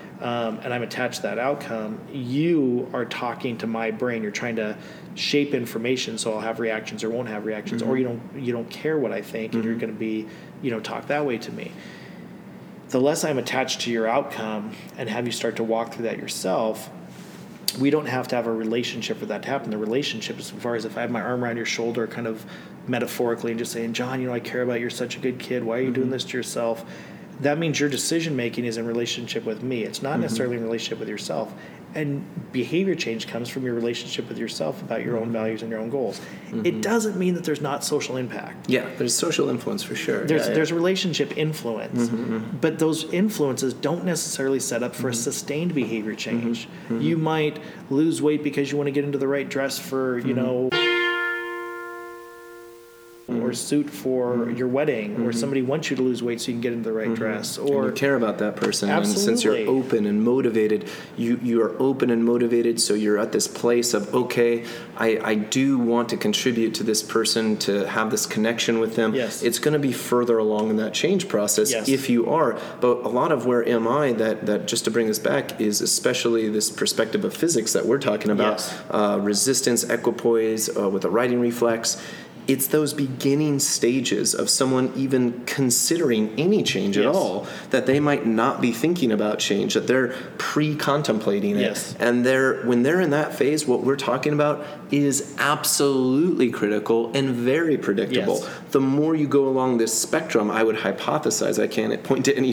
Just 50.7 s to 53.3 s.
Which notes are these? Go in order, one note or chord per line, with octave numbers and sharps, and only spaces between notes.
F4 A#4